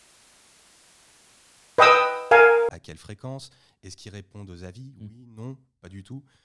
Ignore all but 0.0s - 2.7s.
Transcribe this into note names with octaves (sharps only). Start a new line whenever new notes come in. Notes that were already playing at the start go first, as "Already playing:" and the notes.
B4 D#5 G5 D#6 E6
A#4 F5 G#5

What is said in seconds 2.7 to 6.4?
À quelle fréquence? Est-ce qu'ils répondent aux avis? Mmh. Oui, non, pas du tout.